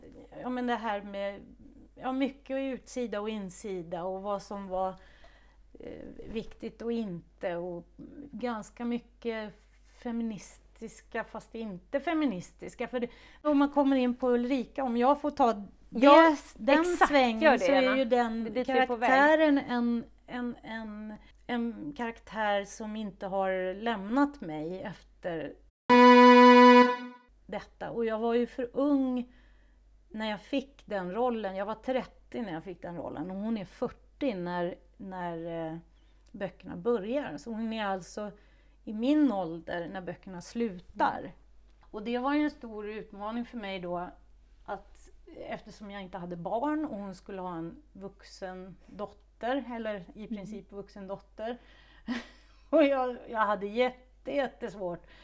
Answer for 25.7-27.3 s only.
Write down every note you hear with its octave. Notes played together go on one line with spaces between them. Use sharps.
B3